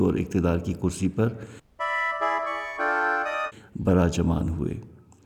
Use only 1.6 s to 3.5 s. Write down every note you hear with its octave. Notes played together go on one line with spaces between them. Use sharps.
D5 E5 B5
E4 G#4 D5 E5
D5 C#6
D4 F4 A4 G5
D5 D#5 D#6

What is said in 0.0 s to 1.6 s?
اور اقتدار کی کرسی پر